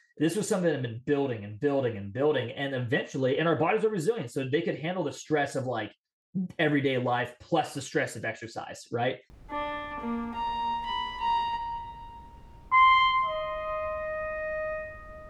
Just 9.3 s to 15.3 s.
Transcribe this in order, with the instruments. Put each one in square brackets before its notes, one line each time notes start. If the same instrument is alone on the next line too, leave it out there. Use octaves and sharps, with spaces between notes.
[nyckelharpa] D4
A#3
A#5
B5
A#5
[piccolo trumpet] C6
D#5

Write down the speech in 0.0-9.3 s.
This was something that had been building and building and building, and eventually, and our bodies are resilient, so they could handle the stress of like everyday life plus the stress of exercise, right?